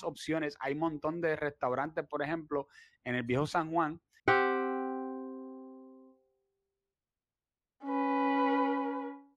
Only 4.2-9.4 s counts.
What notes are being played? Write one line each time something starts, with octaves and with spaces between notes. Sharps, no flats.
C4 G4 F#5
C#4 B4